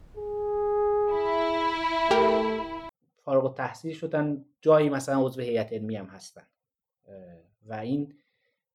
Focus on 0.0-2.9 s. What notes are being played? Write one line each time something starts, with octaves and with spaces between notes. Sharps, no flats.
G#4
E4
A3 G4 A#4 G5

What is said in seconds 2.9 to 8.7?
فارغ التحصیل شدن جایی مثلا عضو هیئت علمی هم هستن. و این